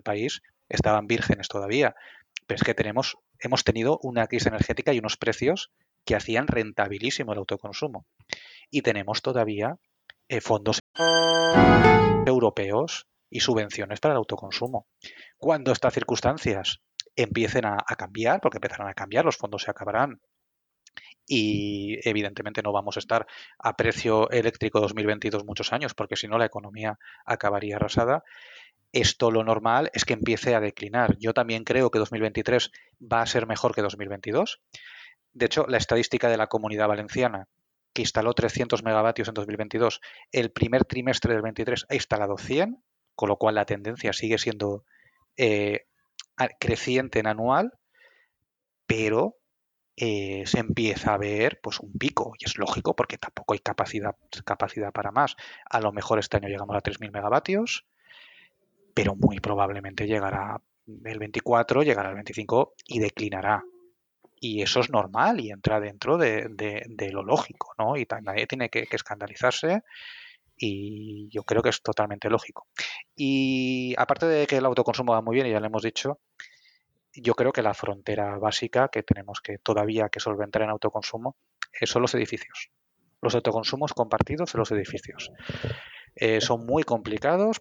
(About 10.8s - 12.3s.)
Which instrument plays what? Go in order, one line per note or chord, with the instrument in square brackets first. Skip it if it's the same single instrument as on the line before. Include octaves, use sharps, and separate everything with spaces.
[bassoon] E3 [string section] G6
[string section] A1 G2 G#4 [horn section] A#2 F#5 [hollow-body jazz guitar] F#3 C#4
[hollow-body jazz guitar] A4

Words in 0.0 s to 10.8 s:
país estaban vírgenes todavía. Pero es que tenemos, hemos tenido una crisis energética y unos precios que hacían rentabilísimo el autoconsumo. Y tenemos todavía eh, fondos